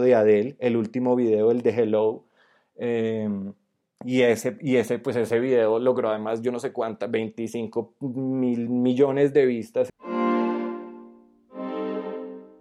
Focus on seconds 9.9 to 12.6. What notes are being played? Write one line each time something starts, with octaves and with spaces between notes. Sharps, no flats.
G3 A#3 D4 F4 C5
G3 C4 D#4 A4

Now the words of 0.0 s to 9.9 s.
de Adele, el último video, el de Hello. Em, y ese, y ese, pues ese video logró además, yo no sé cuántas, 25 mil millones de vistas